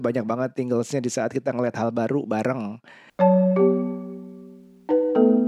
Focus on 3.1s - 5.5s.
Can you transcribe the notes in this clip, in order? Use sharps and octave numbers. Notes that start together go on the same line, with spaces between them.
F#3 C#5 A5
B3 G4
D#4 B4
A3 B3 A4